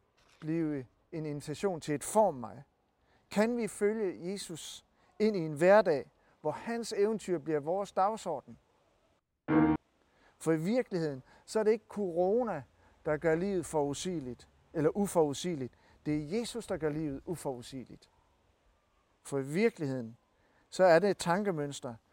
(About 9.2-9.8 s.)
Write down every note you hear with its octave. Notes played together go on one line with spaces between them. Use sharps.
D#2 D#3 A#3